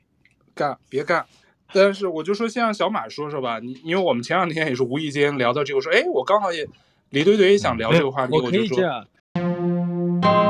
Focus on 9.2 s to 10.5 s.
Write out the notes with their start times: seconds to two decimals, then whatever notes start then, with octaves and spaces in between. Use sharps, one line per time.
9.35 F3
10.23 G#3 C4